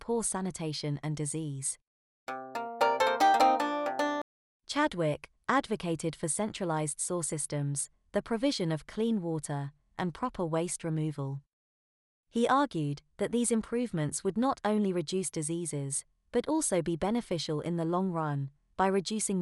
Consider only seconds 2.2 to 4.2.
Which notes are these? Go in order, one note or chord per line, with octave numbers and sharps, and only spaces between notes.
C3
A#3
C3 A#4 D5
A4 C5
A#3
D#4 G4
A#3
C4 D#4
F3 D4
C3
D4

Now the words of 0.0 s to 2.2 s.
poor sanitation and disease.